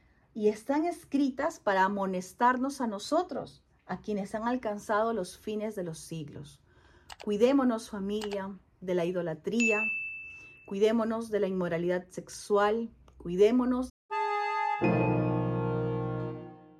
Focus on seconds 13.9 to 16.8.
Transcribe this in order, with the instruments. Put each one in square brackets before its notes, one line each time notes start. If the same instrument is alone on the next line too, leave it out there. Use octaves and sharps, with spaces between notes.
[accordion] G#4 A5
[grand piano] B1 F3 D#7 [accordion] A2 D#3
[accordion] D#3